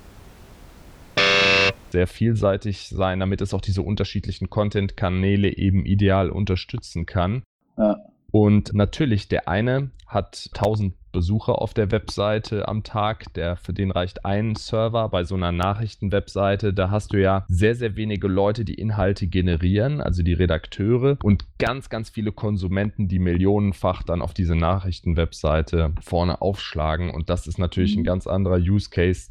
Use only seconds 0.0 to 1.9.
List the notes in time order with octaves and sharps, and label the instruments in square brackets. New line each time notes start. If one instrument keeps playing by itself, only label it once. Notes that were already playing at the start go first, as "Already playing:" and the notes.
[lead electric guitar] B4 D5